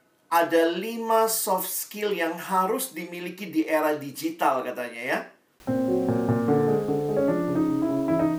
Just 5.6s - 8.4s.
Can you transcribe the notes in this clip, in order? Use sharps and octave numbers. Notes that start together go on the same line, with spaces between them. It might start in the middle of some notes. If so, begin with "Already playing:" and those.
A#2 C4
F#3
A#2
A#2
D3
G#3
D3
G#3
C#4
F3 D4
C#3
D#4
C#3
E4
C#3
E3 E4
D#4